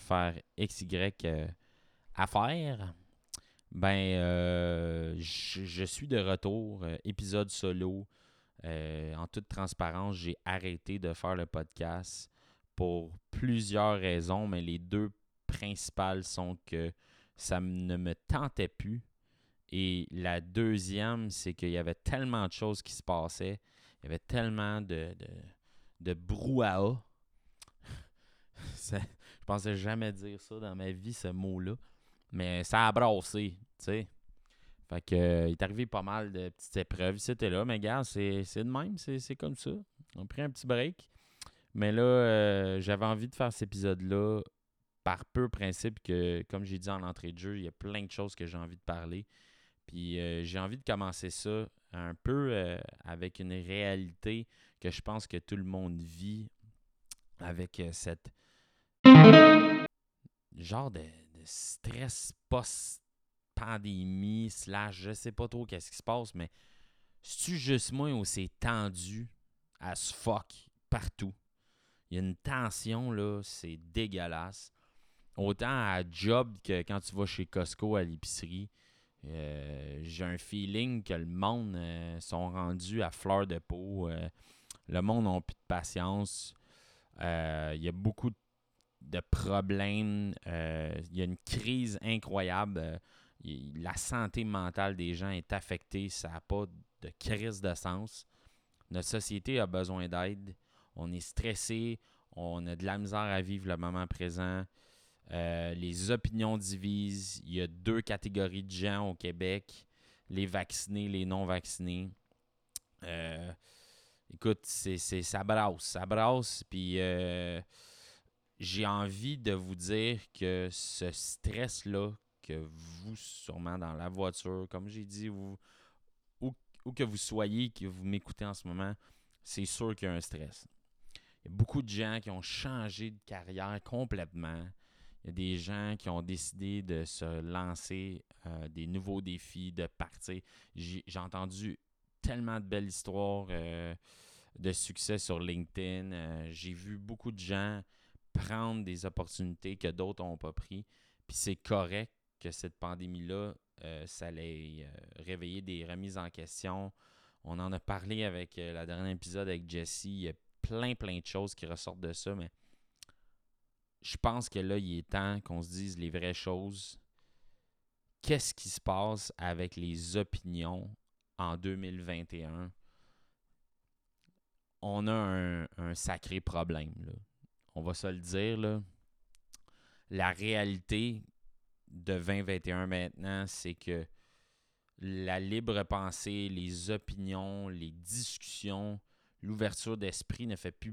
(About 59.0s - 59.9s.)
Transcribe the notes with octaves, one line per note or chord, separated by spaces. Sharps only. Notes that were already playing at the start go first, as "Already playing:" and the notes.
C4
D#3
A3
D#4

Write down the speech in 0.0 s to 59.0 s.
faire XY à faire. Ben, je, suis de retour, épisode solo. en toute transparence, j'ai arrêté de faire le podcast pour plusieurs raisons, mais les deux principales sont que ça ne me tentait plus. Et la deuxième, c'est qu'il y avait tellement de choses qui se passaient. Il y avait tellement de, de, brouhaha. je pensais jamais dire ça dans ma vie, ce mot-là. Mais ça a brassé, tu sais. Fait que, euh, il est arrivé pas mal de petites épreuves. C'était là, mais gars, c'est de même, c'est comme ça. On a pris un petit break. Mais là, euh, j'avais envie de faire cet épisode-là par peu principe que, comme j'ai dit en entrée de jeu, il y a plein de choses que j'ai envie de parler. Puis euh, j'ai envie de commencer ça un peu euh, avec une réalité que je pense que tout le monde vit avec cette